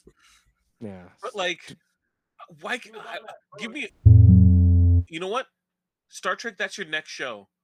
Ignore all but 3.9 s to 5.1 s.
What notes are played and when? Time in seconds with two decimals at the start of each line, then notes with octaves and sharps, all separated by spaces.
4.06 F2 A2
4.29 F#3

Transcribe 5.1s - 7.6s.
You know what? Star Trek. That's your next show.